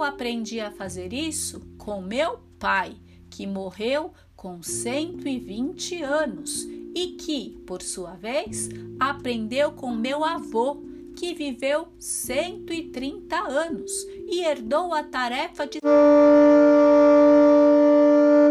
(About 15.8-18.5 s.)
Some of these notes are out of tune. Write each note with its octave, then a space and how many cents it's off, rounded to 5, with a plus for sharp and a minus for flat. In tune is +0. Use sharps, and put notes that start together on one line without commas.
D4 +0 A#4 +0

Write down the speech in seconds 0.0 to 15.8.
aprendi a fazer isso com meu pai, que morreu com 120 anos e que, por sua vez, aprendeu com meu avô, que viveu 130 anos e herdou a tarefa de